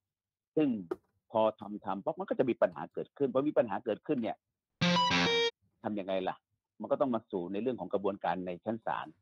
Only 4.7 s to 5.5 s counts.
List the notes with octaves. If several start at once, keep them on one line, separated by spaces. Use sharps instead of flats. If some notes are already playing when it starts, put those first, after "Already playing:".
F3
B5
F2
A#4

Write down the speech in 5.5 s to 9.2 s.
ทำยังไงล่ะมันก็ต้องมาสู่ในเรื่องของกระบวนการในชั้นศาล